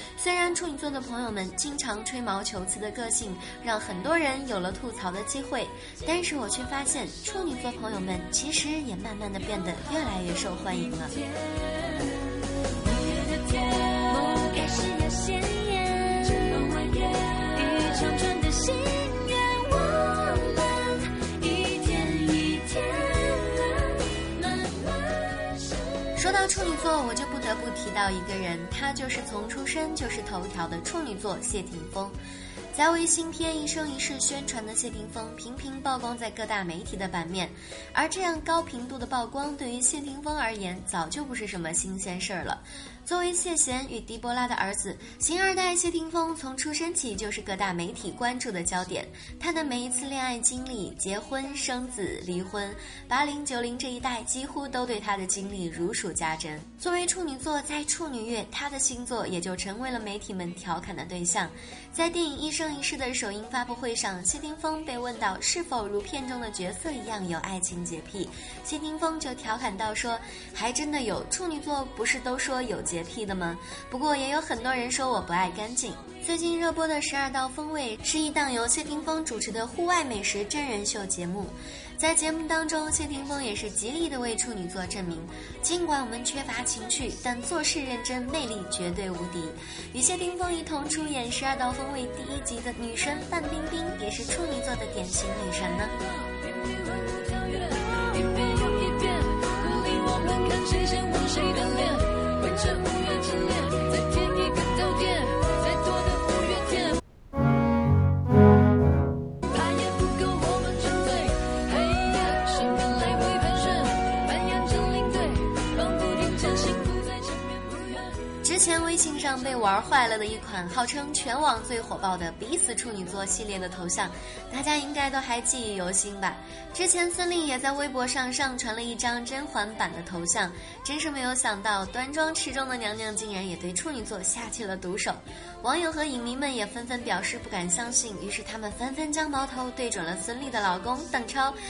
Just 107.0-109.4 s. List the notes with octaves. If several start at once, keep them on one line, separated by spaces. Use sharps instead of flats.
D#2 C#3 A#3 C#4
F#2 C#3
F#2 C#3 G#3 B3
E2 C#3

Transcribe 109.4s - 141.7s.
上被玩坏了的一款号称全网最火爆的“彼此处女座”系列的头像，大家应该都还记忆犹新吧？之前孙俪也在微博上上传了一张甄嬛版的头像，真是没有想到端庄持重的娘娘竟然也对处女座下起了毒手。网友和影迷们也纷纷表示不敢相信，于是他们纷纷将矛头对准了孙俪的老公邓超，